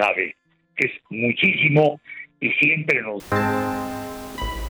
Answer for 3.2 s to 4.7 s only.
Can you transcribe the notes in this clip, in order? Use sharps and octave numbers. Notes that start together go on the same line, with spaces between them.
G#2 G#3 C4 A5
A1 B5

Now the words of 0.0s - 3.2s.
sabe, que es muchísimo y siempre nos